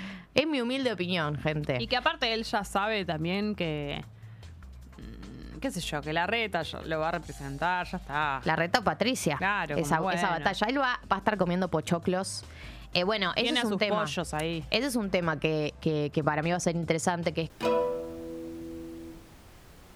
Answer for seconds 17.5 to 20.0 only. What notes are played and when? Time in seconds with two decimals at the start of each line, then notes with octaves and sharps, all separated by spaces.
17.60 E2 B4 E5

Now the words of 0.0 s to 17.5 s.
Es mi humilde opinión, gente. Y que aparte él ya sabe también que. mm, qué sé yo, que la reta lo va a representar, ya está. La retó Patricia. Claro, esa, esa batalla. Él va, va a estar comiendo pochoclos. Eh, bueno, ese Tiene es a un sus tema. pollos ahí. Ese es un tema que, que- que para mí va a ser interesante, que es